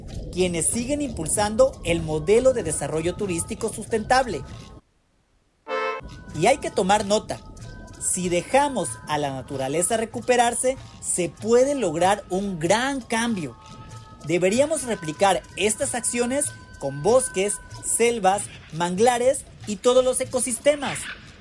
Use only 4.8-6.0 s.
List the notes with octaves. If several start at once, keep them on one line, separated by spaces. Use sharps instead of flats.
A#3 D4 A4 C5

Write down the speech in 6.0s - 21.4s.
Y hay que tomar nota, si dejamos a la naturaleza recuperarse, se puede lograr un gran cambio. Deberíamos replicar estas acciones con bosques, selvas, manglares y todos los ecosistemas.